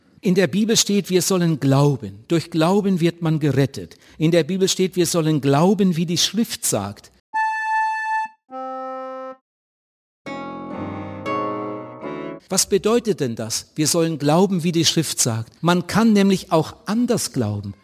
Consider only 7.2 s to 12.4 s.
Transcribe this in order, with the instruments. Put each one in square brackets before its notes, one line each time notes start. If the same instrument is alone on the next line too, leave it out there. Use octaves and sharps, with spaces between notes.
[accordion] A5
C4
[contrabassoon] F1 [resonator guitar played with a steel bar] C#4 [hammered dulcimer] E5
[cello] G2 D#3 [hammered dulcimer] C4 D4
[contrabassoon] G#2 [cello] B2 [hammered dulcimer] D#4 A4 [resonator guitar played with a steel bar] C#5
[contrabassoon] D2 [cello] E3 [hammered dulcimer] C#4 E4